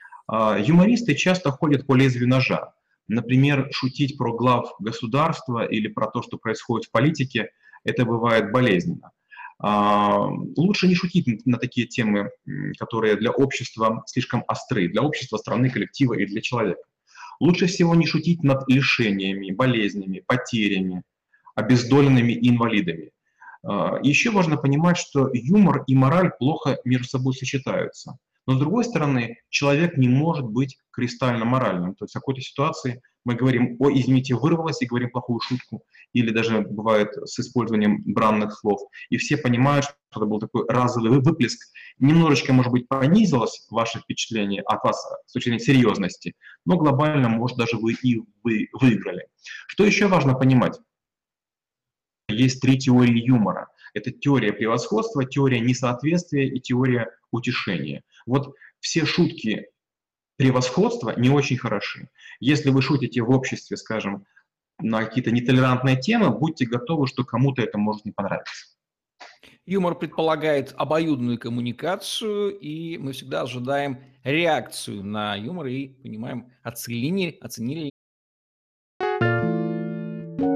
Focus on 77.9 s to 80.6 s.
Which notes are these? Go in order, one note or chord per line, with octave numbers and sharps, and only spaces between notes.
F#4 G#4
A#2 F4 A4 D5 F6 A6
E3 A3
C#4 A#4 F#5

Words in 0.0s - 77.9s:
А, юмористы часто ходят по лезвию ножа. Например, шутить про глав государства или про то, что происходит в политике, это бывает болезненно. А, лучше не шутить на такие темы, которые для общества слишком остры, для общества, страны, коллектива и для человека. Лучше всего не шутить над лишениями, болезнями, потерями, обездоленными и инвалидами. А, еще важно понимать, что юмор и мораль плохо между собой сочетаются. Но с другой стороны, человек не может быть кристально моральным. То есть в какой-то ситуации мы говорим, о, извините, вырвалось, и говорим плохую шутку, или даже бывает с использованием бранных слов. И все понимают, что это был такой разовый выплеск. Немножечко, может быть, понизилось ваше впечатление от вас с точки зрения серьезности, но глобально, может, даже вы и вы выиграли. Что еще важно понимать? Есть три теории юмора. Это теория превосходства, теория несоответствия и теория утешения. Вот все шутки превосходства не очень хороши. Если вы шутите в обществе, скажем, на какие-то нетолерантные темы, будьте готовы, что кому-то это может не понравиться. Юмор предполагает обоюдную коммуникацию, и мы всегда ожидаем реакцию на юмор и понимаем, оценили, оценили